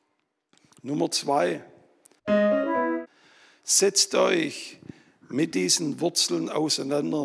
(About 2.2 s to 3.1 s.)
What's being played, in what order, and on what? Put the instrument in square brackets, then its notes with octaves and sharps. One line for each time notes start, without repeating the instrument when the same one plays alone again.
[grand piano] G#3 [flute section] D#5
[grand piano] C#4
[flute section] E4
[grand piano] B3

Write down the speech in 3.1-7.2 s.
setzt euch mit diesen Wurzeln auseinander.